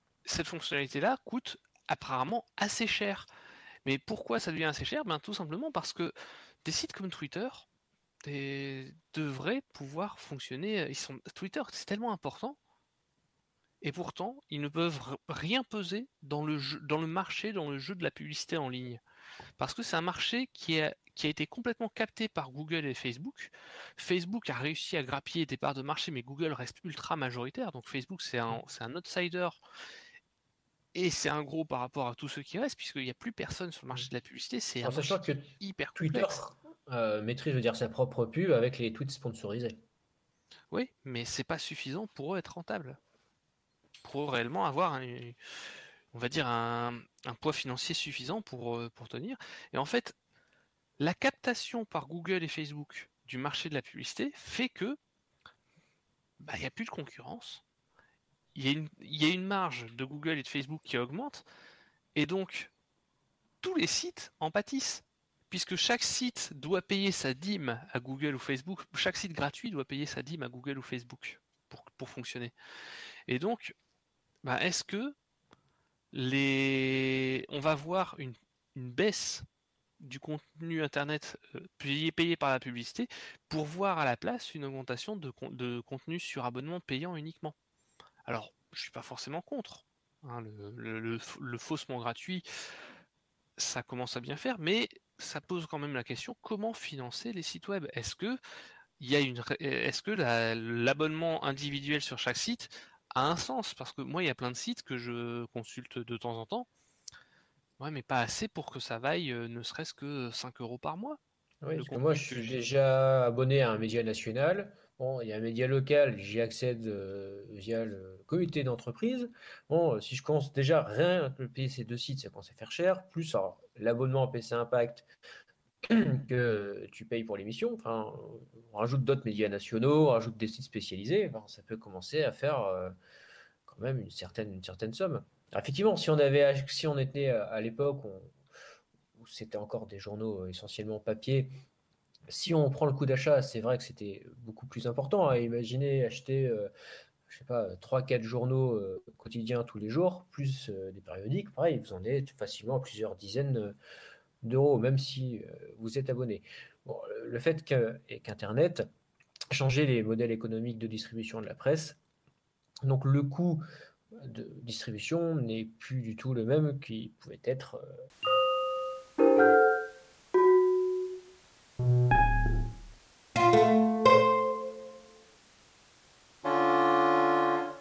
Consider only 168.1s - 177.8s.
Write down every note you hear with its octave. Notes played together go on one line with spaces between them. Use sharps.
C5 D#6 F7
D4 E4 G4 A#4 C5
A4 C5 F#5 F6 G6
F#4
B2
D1 G#5
F4
A3
C5
D3 C#4 D4 F4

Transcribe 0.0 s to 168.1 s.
Cette fonctionnalité-là coûte apparemment assez cher. Mais pourquoi ça devient assez cher? Ben, Tout simplement parce que des sites comme Twitter, devraient pouvoir fonctionner. Ils sont, Twitter, c'est tellement important. Et pourtant, ils ne peuvent rien peser dans le, jeu, dans le marché, dans le jeu de la publicité en ligne. Parce que c'est un marché qui a, qui a été complètement capté par Google et Facebook. Facebook a réussi à grappiller des parts de marché, mais Google reste ultra majoritaire. Donc Facebook, c'est un, un outsider. Et c'est un gros par rapport à tous ceux qui restent, puisqu'il n'y a plus personne sur le marché de la publicité. C'est un sachant que hyper Twitter, euh, maîtrise, dire, sa propre pub avec les tweets sponsorisés. Oui, mais c'est pas suffisant pour eux être rentable. Pour eux réellement avoir, un, poids financier suffisant pour, euh, pour tenir. Et en fait, la captation par Google et Facebook du marché de la publicité fait que bah, il n'y a plus de concurrence. Il y a une marge de Google et de Facebook qui augmente. Et donc, tous les sites en pâtissent puisque chaque site doit payer sa dîme à Google ou Facebook, chaque site gratuit doit payer sa dîme à Google ou Facebook pour, fonctionner. Et donc, bah, est-ce que on va voir une, baisse du contenu Internet euh, payé, par la publicité pour voir à la place une augmentation de, de contenu sur abonnement payant uniquement? Alors, je suis pas forcément contre. Hein, le, le, faussement gratuit, ça commence à bien faire, mais ça pose quand même la question comment financer les sites web? Est-ce que il y a une est-ce que l'abonnement individuel sur chaque site a un sens? Parce que moi, il y a plein de sites que je consulte de temps en temps. Ouais, mais pas assez pour que ça vaille euh, ne serait-ce que 5 euros par mois. Oui, parce que moi, je suis déjà abonné à un média national. Bon, il y a un média local, j'y accède euh, via le comité d'entreprise. Bon, euh, si je commence déjà rien que payer ces deux sites, ça commence à faire cher. Plus l'abonnement PC Impact que tu payes pour l'émission. Enfin, on rajoute d'autres médias nationaux, on rajoute des sites spécialisés. Ça peut commencer à faire euh, quand même une certaine, une certaine somme. Effectivement, si on avait, si on était à l'époque où, c'était encore des journaux essentiellement papier, si on prend le coût d'achat, c'est vrai que c'était beaucoup plus important. à Imaginer acheter, euh, je sais pas, trois, quatre journaux euh, quotidiens tous les jours, plus euh, des périodiques. Pareil, vous en êtes facilement à plusieurs dizaines d'euros, même si vous êtes abonné. Bon, le fait qu'Internet a changé les modèles économiques de distribution de la presse, donc le coût de distribution n'est plus du tout le même qu'il pouvait être